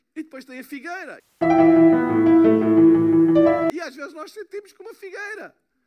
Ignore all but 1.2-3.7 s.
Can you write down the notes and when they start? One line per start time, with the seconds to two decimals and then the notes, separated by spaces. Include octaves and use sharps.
1.41 E3 E5
1.50 G5
1.58 E3 E5
1.76 E3
1.92 B3
2.09 A2
2.26 E4
2.44 A3
2.61 A2
2.77 E3
2.94 E3
3.12 E3
3.28 E3
3.35 D5
3.45 E4 E5